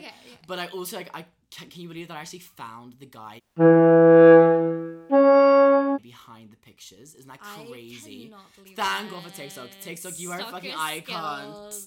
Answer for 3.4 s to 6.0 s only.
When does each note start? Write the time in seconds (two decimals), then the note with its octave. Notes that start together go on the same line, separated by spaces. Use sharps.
3.59 E3
5.12 C#4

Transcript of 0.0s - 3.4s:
Okay, okay. But I also like I can, can you believe that I actually found the guy